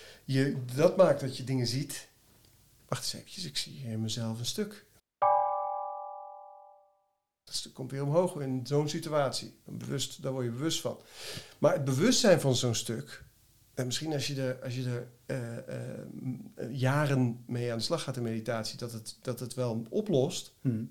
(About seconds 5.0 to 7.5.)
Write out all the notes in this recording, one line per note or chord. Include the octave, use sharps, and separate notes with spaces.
D5 G5 G#5 B5 D6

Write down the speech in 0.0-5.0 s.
Je, dat maakt dat je dingen ziet. Wacht eens eventjes, ik zie hier mezelf een stuk.